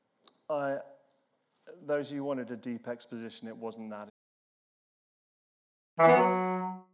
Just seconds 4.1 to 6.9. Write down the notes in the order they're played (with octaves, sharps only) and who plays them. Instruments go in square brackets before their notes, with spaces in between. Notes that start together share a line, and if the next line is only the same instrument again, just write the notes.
[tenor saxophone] E3
B3
F#3